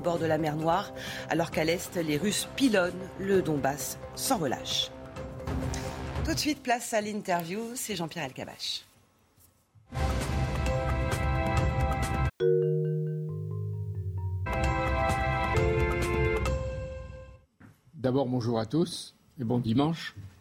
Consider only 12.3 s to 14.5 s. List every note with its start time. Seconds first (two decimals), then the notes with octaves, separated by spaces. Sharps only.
12.40 D#3 F#4 A#4
12.62 D#3
12.85 D#3
13.07 D#3
13.29 G#2
13.51 G#2
13.73 F#2
13.95 F#2
14.17 F#2